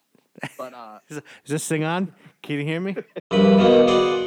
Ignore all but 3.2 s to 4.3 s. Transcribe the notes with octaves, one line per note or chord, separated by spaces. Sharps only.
A#1 G2 B4 B5
B2 D#3 A#3 B3
F#4 G#4 C5 D5 F#5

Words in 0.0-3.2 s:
But uh, Is, is this thing on? Can you hear me?